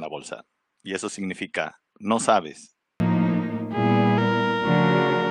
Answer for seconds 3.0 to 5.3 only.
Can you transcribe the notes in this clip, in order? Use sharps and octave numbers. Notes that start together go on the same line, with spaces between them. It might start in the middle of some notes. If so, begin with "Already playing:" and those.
Already playing: A2 F3 A#3 D#4
A#2 G3 B3 E4 G#4
A#4
C#3 F3 A3 D4 F#4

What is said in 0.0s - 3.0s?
la bolsa. Y eso significa, no sabes